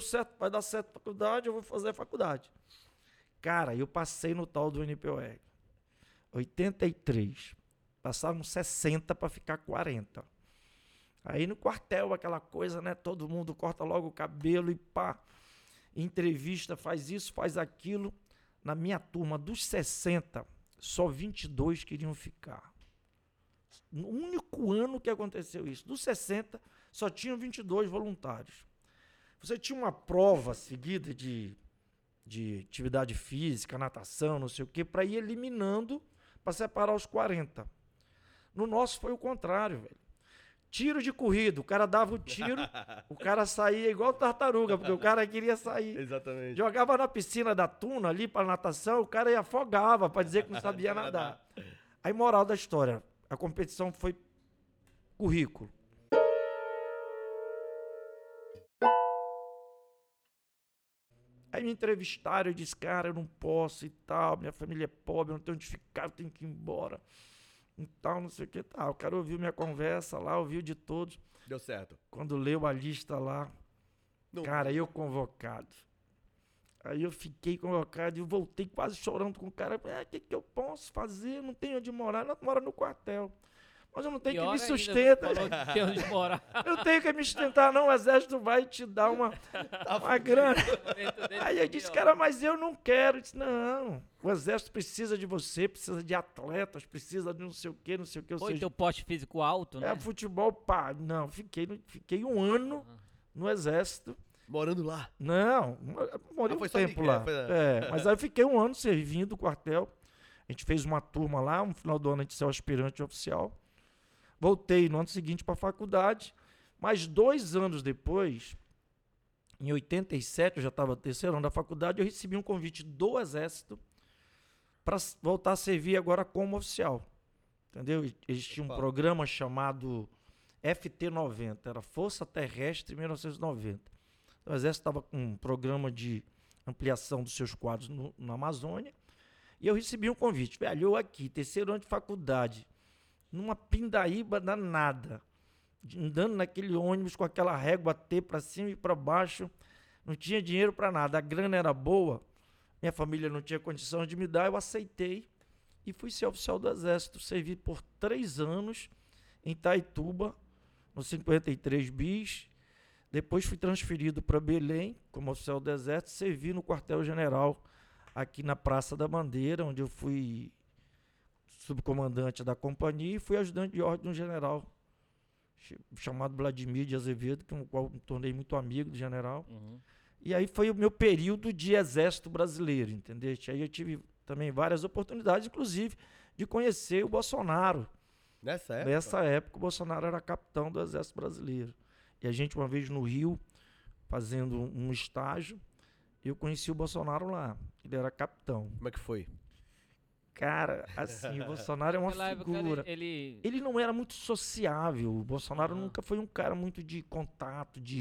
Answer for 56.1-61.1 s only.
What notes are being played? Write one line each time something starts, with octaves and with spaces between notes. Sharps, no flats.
A4 A#4 C#5 D#5
B4 F5 A5 B5